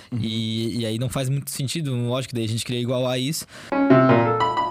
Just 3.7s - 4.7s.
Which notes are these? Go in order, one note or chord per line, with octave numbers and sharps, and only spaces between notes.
C#4
C3
A#2
A4
B5
B5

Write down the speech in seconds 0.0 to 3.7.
E, e aí não faz muito sentido, lógico, daí a gente queria igualar isso